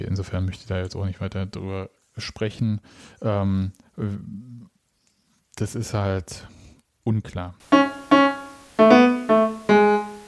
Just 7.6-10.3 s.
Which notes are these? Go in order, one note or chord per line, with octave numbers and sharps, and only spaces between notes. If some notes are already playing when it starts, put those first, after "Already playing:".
C#4
C#4
A3
B3
A3
G#3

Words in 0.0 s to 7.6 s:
Insofern möchte ich da jetzt auch nicht weiter drüber sprechen. Ähm, das ist halt unklar.